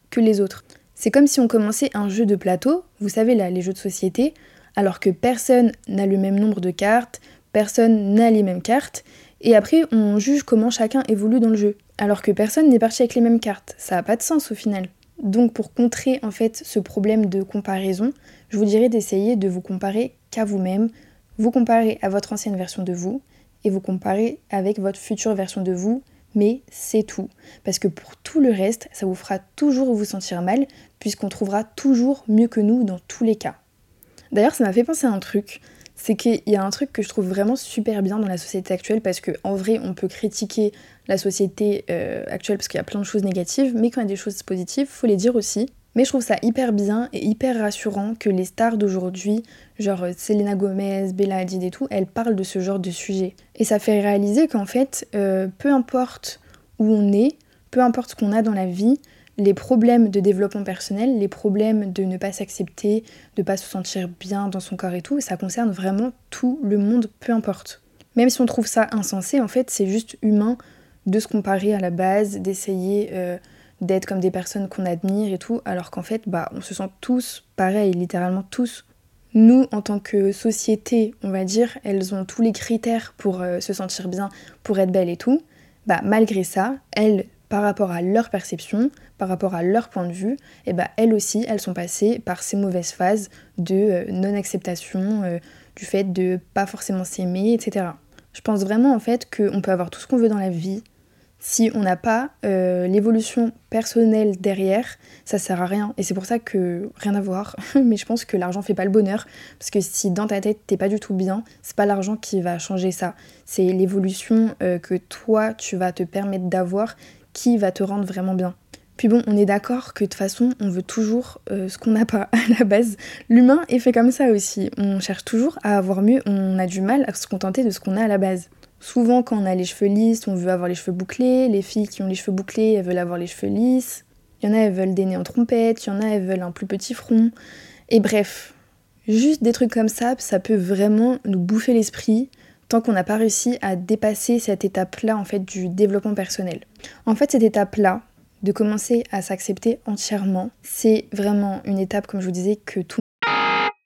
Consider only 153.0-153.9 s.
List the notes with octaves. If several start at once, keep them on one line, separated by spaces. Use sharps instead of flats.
G#4 A#4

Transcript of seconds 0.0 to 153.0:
que les autres. C'est comme si on commençait un jeu de plateau, vous savez là, les jeux de société, alors que personne n'a le même nombre de cartes, personne n'a les mêmes cartes, et après on juge comment chacun évolue dans le jeu, alors que personne n'est parti avec les mêmes cartes. Ça n'a pas de sens au final. Donc pour contrer en fait ce problème de comparaison, je vous dirais d'essayer de vous comparer qu'à vous-même, vous comparer à votre ancienne version de vous et vous comparer avec votre future version de vous, mais c'est tout. Parce que pour tout le reste, ça vous fera toujours vous sentir mal, puisqu'on trouvera toujours mieux que nous dans tous les cas. D'ailleurs, ça m'a fait penser à un truc c'est qu'il y a un truc que je trouve vraiment super bien dans la société actuelle parce qu'en vrai on peut critiquer la société euh, actuelle parce qu'il y a plein de choses négatives, mais quand il y a des choses positives, faut les dire aussi. Mais je trouve ça hyper bien et hyper rassurant que les stars d'aujourd'hui, genre euh, Selena Gomez, Bella Hadid et tout, elles parlent de ce genre de sujet. Et ça fait réaliser qu'en fait, euh, peu importe où on est, peu importe ce qu'on a dans la vie, les problèmes de développement personnel, les problèmes de ne pas s'accepter, de ne pas se sentir bien dans son corps et tout, ça concerne vraiment tout le monde, peu importe. Même si on trouve ça insensé, en fait, c'est juste humain de se comparer à la base, d'essayer euh, d'être comme des personnes qu'on admire et tout, alors qu'en fait, bah, on se sent tous pareil, littéralement tous. Nous, en tant que société, on va dire, elles ont tous les critères pour euh, se sentir bien, pour être belles et tout. Bah, malgré ça, elles par rapport à leur perception, par rapport à leur point de vue, et eh ben elles aussi, elles sont passées par ces mauvaises phases de euh, non-acceptation, euh, du fait de pas forcément s'aimer, etc. Je pense vraiment en fait qu'on peut avoir tout ce qu'on veut dans la vie. Si on n'a pas euh, l'évolution personnelle derrière, ça sert à rien. Et c'est pour ça que rien à voir. Mais je pense que l'argent fait pas le bonheur. Parce que si dans ta tête t'es pas du tout bien, c'est pas l'argent qui va changer ça. C'est l'évolution que toi tu vas te permettre d'avoir qui va te rendre vraiment bien. Puis bon, on est d'accord que de toute façon, on veut toujours euh, ce qu'on n'a pas à la base. L'humain est fait comme ça aussi. On cherche toujours à avoir mieux, on a du mal à se contenter de ce qu'on a à la base. Souvent, quand on a les cheveux lisses, on veut avoir les cheveux bouclés. Les filles qui ont les cheveux bouclés, elles veulent avoir les cheveux lisses. Il y en a, elles veulent des nez en trompette. Il y en a, elles veulent un plus petit front. Et bref, juste des trucs comme ça, ça peut vraiment nous bouffer l'esprit tant qu'on n'a pas réussi à dépasser cette étape-là en fait du développement personnel. En fait, cette étape-là, de commencer à s'accepter entièrement, c'est vraiment une étape, comme je vous disais, que tout